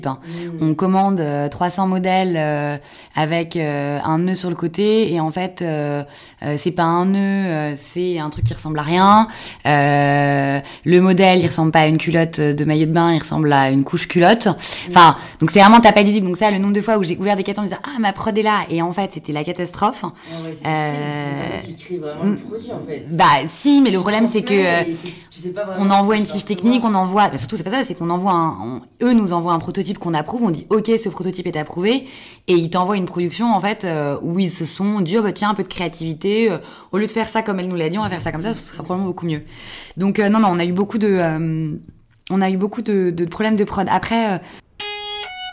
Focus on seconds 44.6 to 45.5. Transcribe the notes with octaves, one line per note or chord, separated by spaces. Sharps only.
G#4
F#5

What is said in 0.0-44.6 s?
Hein. Mmh. On commande 300 euh, modèles euh, avec euh, un nœud sur le côté, et en fait, c'est pas un nœud, c'est un truc qui ressemble à rien. le modèle, il ressemble pas à une culotte de maillot de bain, il ressemble à une couche culotte. Mmh. Enfin, donc c'est vraiment t'as pas dit zip. Donc ça, le nombre de fois où j'ai ouvert des cartons, en disant ah ma prod est là, et en fait, c'était la catastrophe. Ah ouais, c'est qui crée vraiment le produit en fait. Bah si, mais le problème c'est que on envoie une fiche technique, on envoie, bah, surtout c'est pas ça, c'est qu'on envoie un, eux nous envoient un prototype qu'on approuve, on dit ok ce prototype est approuvé, et ils t'envoient une production en fait euh, où ils se sont dit oh bah tiens un peu de créativité, euh, au lieu de faire ça comme elle nous l'a dit, on va faire ça comme ça, ce sera probablement beaucoup mieux. Donc euh, non non, on a eu beaucoup de, on a eu beaucoup de, de, problèmes de prod. Après